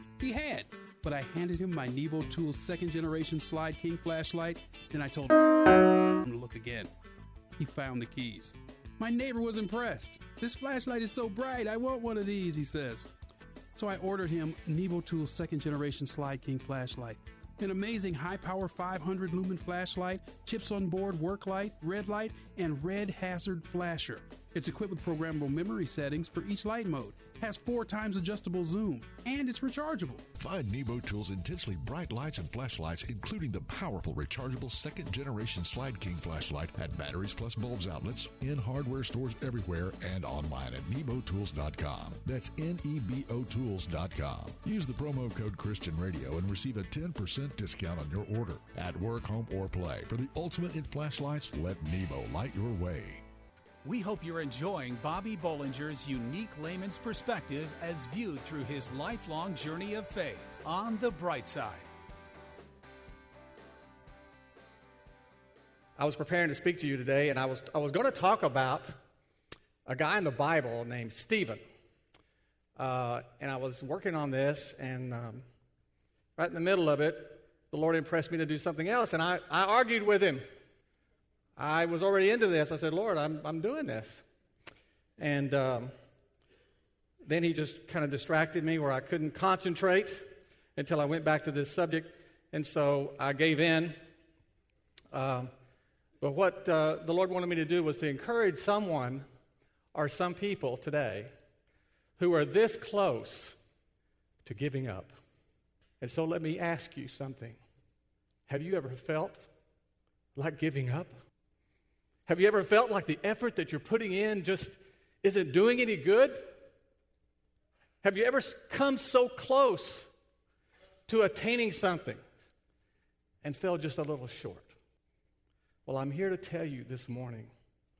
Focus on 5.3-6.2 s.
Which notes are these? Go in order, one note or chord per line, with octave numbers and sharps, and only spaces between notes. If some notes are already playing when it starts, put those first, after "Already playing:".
Already playing: C4 D#4
F#3